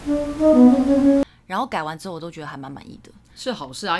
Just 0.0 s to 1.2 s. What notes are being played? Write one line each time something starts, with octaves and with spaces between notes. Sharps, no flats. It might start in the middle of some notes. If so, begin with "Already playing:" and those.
D4
D#4
B3
C#4
C4
C#4
C4
C#4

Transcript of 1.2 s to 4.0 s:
然后改完之后，我都觉得还蛮满意的，是好事啊。